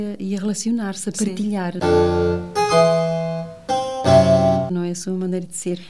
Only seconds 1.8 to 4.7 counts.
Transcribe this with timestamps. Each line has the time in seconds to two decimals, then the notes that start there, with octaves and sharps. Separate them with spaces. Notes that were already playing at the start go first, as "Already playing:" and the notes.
1.81 F2 D3
2.56 G#4 G#5
2.69 E3 C6 D#6
3.69 C4
4.05 F#2 C3 C4 E4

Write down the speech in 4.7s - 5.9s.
não é? A sua maneira de ser.